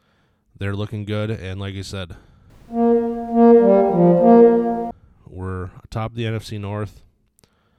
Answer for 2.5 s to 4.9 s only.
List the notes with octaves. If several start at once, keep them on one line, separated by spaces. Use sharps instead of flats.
A#3
A#3
G3
F3
A#3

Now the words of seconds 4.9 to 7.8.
we're atop the NFC North.